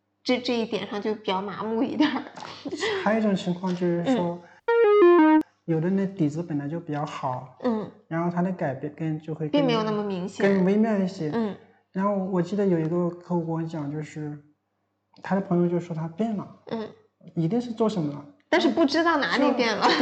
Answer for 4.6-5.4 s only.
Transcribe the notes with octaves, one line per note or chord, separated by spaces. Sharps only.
A#4
G#4
F4
D#4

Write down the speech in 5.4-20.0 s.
有的人的底子本来就比较好，嗯，然后他的改变跟就会并没有那么明显，更微妙一些，嗯。然后我记得有一个客户跟我讲，就是他的朋友就说他变了，嗯，一定是做什么了，但是不知道哪里变了，